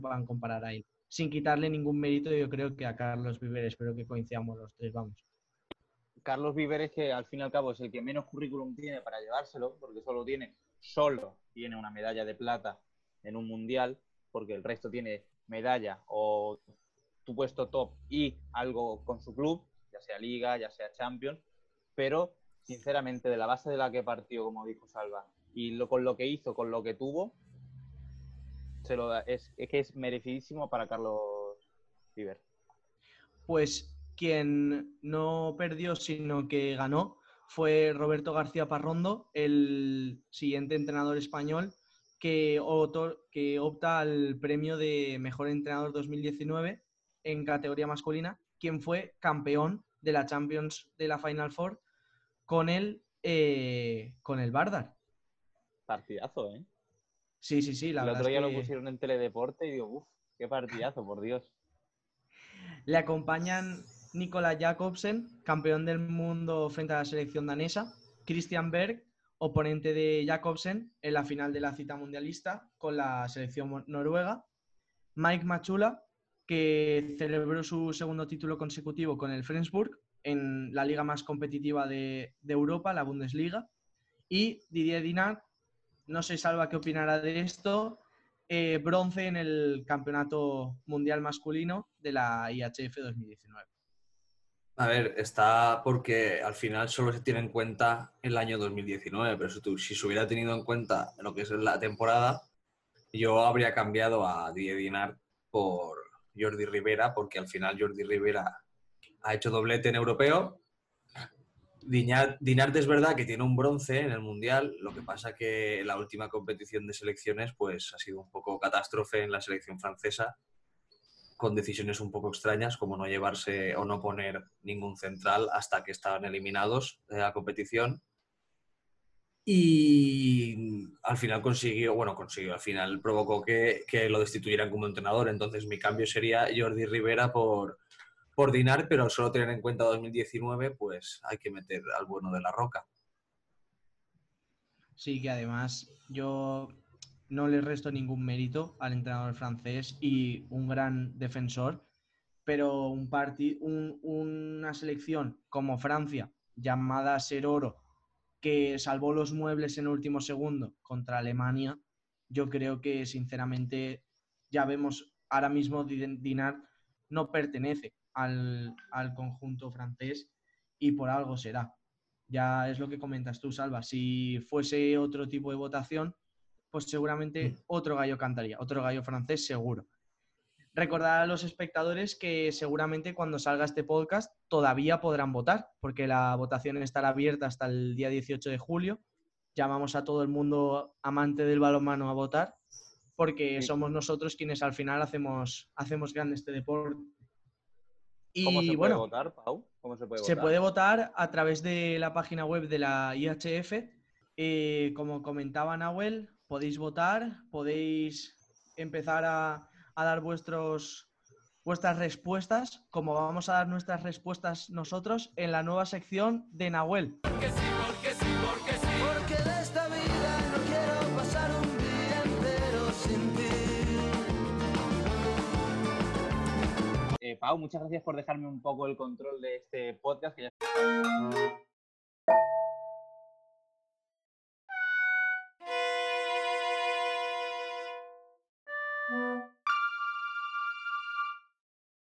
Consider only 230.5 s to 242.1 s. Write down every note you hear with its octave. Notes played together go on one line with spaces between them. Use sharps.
A#4 G#5 F6
A#3 D#4 A#4 F#5 G5
F5 D#6
B2
G#4 A#4 F#5
E5 A5
F#5
F4 B4
D5
B3
D6 F6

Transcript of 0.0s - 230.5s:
puedan comparar a él. Sin quitarle ningún mérito, yo creo que a Carlos Viver, espero que coincidamos los tres, vamos. Carlos Viveres, que al fin y al cabo es el que menos currículum tiene para llevárselo, porque solo tiene, solo tiene una medalla de plata en un mundial, porque el resto tiene medalla o tu puesto top y algo con su club, ya sea Liga, ya sea Champions, pero sinceramente de la base de la que partió, como dijo Salva, y lo, con lo que hizo, con lo que tuvo, se lo da, es, que es merecidísimo para Carlos Viver. Pues quien no perdió, sino que ganó, fue Roberto García Parrondo, el siguiente entrenador español que, que opta al premio de Mejor Entrenador 2019 en categoría masculina, quien fue campeón de la Champions de la Final Four con el, eh, con el Bardar. Partidazo, ¿eh? Sí, sí, sí, la el verdad otro es día que lo pusieron en Teledeporte y digo, uff, qué partidazo, por Dios. le acompañan Nicola Jacobsen, campeón del mundo frente a la selección danesa, Christian Berg, oponente de Jacobsen en la final de la cita mundialista con la selección noruega, Mike Machula, que celebró su segundo título consecutivo con el Flensburg en la liga más competitiva de, Europa, la Bundesliga, y Didier Dinard, no sé, Salva, qué opinará de esto, eh, bronce en el Campeonato Mundial Masculino de la IHF 2019. A ver, está porque al final solo se tiene en cuenta el año 2019, pero si, si se hubiera tenido en cuenta lo que es la temporada, yo habría cambiado a Didier Dinard por Jordi Rivera, porque al final Jordi Rivera ha hecho doblete en europeo. Dinard, Dinard es verdad que tiene un bronce en el Mundial, lo que pasa que la última competición de selecciones pues ha sido un poco catástrofe en la selección francesa con decisiones un poco extrañas, como no llevarse o no poner ningún central hasta que estaban eliminados de la competición. Y al final consiguió, bueno, consiguió, al final provocó que, que lo destituyeran como entrenador. Entonces mi cambio sería Jordi Rivera por, por Dinar, pero solo tener en cuenta 2019, pues hay que meter al bueno de la roca. Sí, que además yo no le resto ningún mérito al entrenador francés y un gran defensor, pero un un- una selección como Francia, llamada a ser oro, que salvó los muebles en último segundo contra Alemania, yo creo que sinceramente ya vemos ahora mismo Di- Dinard no pertenece al, al conjunto francés y por algo será. Ya es lo que comentas tú, Salva. Si fuese otro tipo de votación, pues seguramente otro gallo cantaría, otro gallo francés seguro. Recordar a los espectadores que seguramente cuando salga este podcast todavía podrán votar, porque la votación estará abierta hasta el día 18 de julio. Llamamos a todo el mundo amante del balonmano a votar, porque Sí. somos nosotros quienes al final hacemos, hacemos grande este deporte. Y ¿Cómo se puede bueno, votar, Pau? ¿Cómo se puede se votar? puede votar a través de la página web de la IHF. Eh, como comentaba Nahuel, podéis votar, podéis empezar a, a dar vuestros, vuestras respuestas, como vamos a dar nuestras respuestas nosotros en la nueva sección de Nahuel. Eh, Pau, muchas gracias por dejarme un poco el control de este podcast que ya